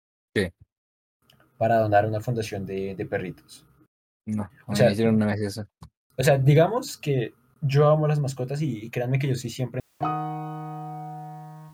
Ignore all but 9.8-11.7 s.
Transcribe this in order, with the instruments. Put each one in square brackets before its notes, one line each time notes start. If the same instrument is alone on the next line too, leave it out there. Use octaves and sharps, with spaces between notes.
[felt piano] D#3 F#5 D#6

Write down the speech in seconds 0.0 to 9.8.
¿Qué? Para donar a una fundación de, de perritos. No, O sea, me hicieron una vez eso. O sea, digamos que yo amo las mascotas y, y créanme que yo estoy siempre